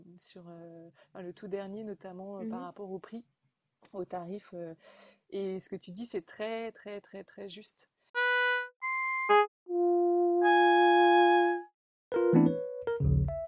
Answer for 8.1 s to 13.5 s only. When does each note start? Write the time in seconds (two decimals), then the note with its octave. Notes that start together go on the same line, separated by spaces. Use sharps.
8.16 B4
8.83 C6
9.29 G#4
9.69 F4
10.44 G#5
12.12 F4 A#4 B4
12.33 E3 A3 B3 C4 D4 E4
12.46 B4 C#5
12.87 A#4
13.00 A#1 D#2 C#3
13.28 E5